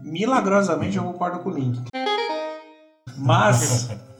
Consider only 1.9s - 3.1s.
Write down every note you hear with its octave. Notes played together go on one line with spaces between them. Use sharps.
C4
G#4
A#4
D#4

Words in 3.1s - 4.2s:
Mas